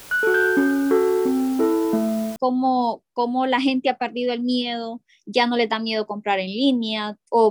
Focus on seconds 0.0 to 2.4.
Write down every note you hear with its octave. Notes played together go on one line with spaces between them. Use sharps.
F#6
F#4 A4
G6
C#4
F#4 A4
C4
E4 A4
A3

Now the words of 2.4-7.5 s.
Cómo, cómo la gente ha perdido el miedo, ya no le da miedo comprar en línea o